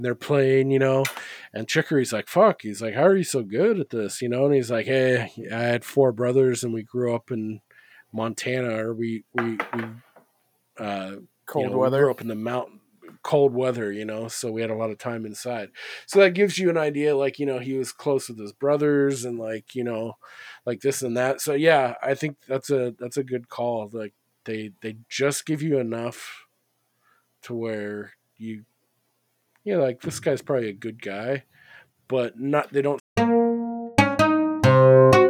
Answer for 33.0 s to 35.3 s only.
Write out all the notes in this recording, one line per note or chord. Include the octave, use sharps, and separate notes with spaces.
A#3
C#4
D#4
C3
F#4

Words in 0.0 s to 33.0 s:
they're playing, you know, and Chicory's like, fuck. He's like, how are you so good at this? You know, and he's like, hey, I had four brothers and we grew up in Montana or we, we, we, uh, cold you know, we weather. grew up in the mountain, cold weather, you know, so we had a lot of time inside. So that gives you an idea, like, you know, he was close with his brothers and like, you know, like this and that. So yeah, I think that's a, that's a good call. Like they, they just give you enough to where you, yeah, like this guy's probably a good guy, but not they don't